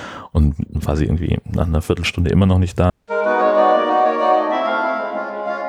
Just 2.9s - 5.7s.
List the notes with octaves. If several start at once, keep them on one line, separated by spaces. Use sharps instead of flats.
G#3 A#4
B3 D#4 F#4 B4
G#3 C#5
B3 D#4 F#4 D5
A#3
D#4 F#4
A#3 C#5
D#4 F#4 D5
A3 D#5
C4 E4 E5
A3 F5
C4 E4
G#3
C#4 F4
G#3
C#4 F4 F5